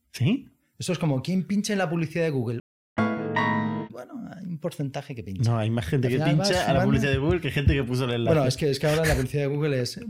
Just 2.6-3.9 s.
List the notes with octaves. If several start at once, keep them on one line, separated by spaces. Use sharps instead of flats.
A2 G#3 A3 B3 E4 F5 C#6
D#3 G#3 A#3
B1 A#5 B5 C#6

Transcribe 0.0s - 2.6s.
¿Sí? Esto es como, ¿quién pincha en la publicidad de Google?